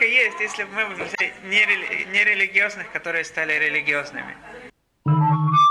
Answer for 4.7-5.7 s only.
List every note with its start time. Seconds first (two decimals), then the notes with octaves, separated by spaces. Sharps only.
5.06 D3 D#3 B5 E6
5.19 A5
5.31 C#6
5.51 D6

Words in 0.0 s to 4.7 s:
есть, если бы мы нерелигиозных, которые стали религиозными.